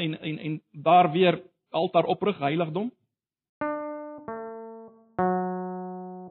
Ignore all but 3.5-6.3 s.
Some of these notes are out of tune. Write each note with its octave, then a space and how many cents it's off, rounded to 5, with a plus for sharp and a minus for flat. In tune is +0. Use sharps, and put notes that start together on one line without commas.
D4 +30
A3 +40
F#3 -20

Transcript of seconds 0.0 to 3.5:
en en en daar weer altaar oprig, heiligdom.